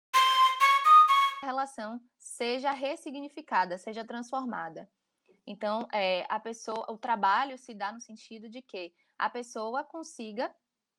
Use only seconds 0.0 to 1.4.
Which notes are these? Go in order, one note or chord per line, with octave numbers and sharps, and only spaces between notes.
C6
C#6
D#6
C#6